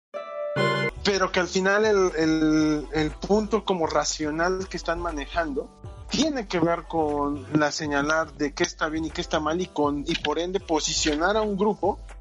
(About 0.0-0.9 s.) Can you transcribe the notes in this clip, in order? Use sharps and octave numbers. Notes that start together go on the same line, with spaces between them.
D5 E5
C#3 G3 F4 G#4 A#4 C#5 C6 F#6